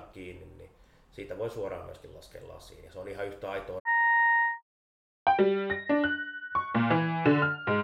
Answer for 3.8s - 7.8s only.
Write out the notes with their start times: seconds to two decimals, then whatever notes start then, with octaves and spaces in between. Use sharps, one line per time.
3.87 A#5
5.27 G5
5.39 G3
5.70 A#6
5.89 D4
6.04 F#6
6.55 C#6
6.75 A#2
6.90 E3
7.25 D3
7.42 F6
7.67 G#2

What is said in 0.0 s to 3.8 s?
kiinni, niin siitä voi suoraan myöskin laskea lasiin. Ja se on ihan yhtä aitoa